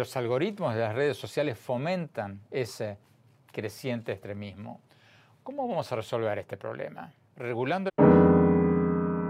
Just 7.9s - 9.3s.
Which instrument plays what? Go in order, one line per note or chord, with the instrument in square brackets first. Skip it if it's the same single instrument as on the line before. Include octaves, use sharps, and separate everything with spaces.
[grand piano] F2 D#3 G#3 B3 D4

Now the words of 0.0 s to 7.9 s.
los algoritmos de las redes sociales fomentan ese creciente extremismo. ¿Cómo vamos a resolver este problema? ¿Regulando